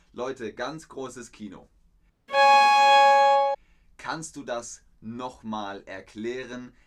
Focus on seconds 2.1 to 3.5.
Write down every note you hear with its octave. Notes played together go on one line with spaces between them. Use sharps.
C#5 G#5